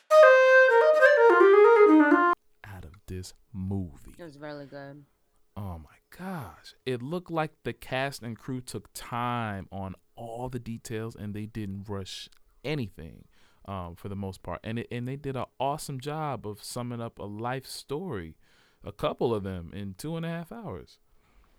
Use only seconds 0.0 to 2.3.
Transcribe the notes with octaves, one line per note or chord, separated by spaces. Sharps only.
D#5
C5
A#4
D#5
D#5
C5
D5
A#4
F4
G4
G#4
A#4
G#4
D#4
D4
F4